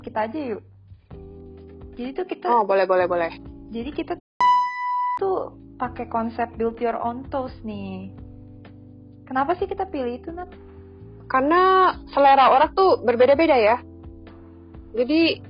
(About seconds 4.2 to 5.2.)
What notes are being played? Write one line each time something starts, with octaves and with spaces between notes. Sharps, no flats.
B5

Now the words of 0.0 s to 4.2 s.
kita aja yuk. Jadi tuh kita Oh boleh boleh boleh. Jadi kita